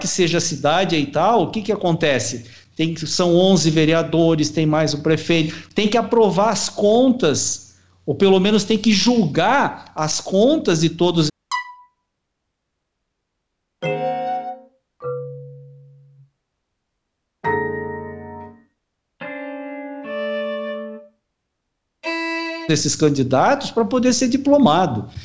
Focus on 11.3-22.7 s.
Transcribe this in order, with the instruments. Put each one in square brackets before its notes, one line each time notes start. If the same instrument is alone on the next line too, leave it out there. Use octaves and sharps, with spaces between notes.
[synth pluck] B5
[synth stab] D#3 G#3 [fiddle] A#3 C4 [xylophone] C5 C7 E7 [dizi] F#5
[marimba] C#3 B4 D6
[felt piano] F#1 D3 G#3 A4 A#5 A#6
[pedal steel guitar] C#4 D4 C5
[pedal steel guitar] A3 [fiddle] D5
[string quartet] E4